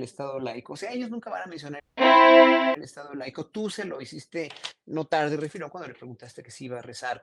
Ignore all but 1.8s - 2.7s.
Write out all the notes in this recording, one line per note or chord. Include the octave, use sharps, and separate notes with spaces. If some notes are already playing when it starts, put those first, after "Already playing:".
C4 E4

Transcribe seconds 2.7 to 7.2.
el Estado laico. Tú se lo hiciste notar de refiro cuando le preguntaste que si iba a rezar